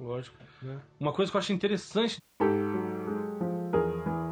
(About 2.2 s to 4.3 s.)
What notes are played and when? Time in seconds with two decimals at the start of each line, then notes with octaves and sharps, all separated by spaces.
2.40 G#2 G4 A4
2.74 F#3
3.07 G#3
3.41 F3
3.73 E2 G#4 A#4
4.06 E3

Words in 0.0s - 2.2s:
Lógico. Né? Uma coisa que eu acho interessante